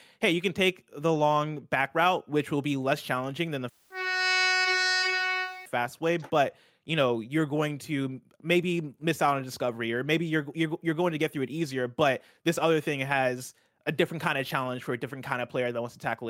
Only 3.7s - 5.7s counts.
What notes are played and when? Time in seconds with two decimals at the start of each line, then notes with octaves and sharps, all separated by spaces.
3.93 F#4
4.67 F#4
5.04 F#4